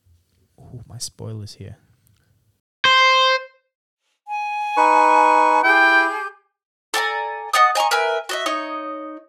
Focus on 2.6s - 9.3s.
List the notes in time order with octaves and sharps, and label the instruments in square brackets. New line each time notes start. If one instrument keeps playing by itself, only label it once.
[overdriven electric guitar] C5
[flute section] G#5
[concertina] D#4 B4 C#6
[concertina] E4 [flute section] G4 G#4 G6 [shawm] G5
[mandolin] A4 D5 G#5 A#5
D#5 F#5 A5 D#6
D#5 G#5 A#5 C#6
A#4 B4 E5 G#5
F#4 D#5 E5
D#4 C#5 D#5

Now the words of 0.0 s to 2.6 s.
Oh, my spoilers here.